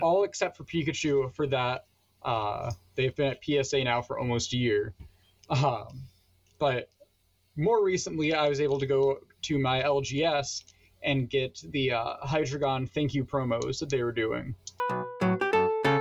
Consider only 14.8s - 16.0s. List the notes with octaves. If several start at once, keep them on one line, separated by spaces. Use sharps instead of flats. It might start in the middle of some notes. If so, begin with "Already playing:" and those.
Already playing: B4
B1
A2 F#3
G4
F#2 A4
C#3 A4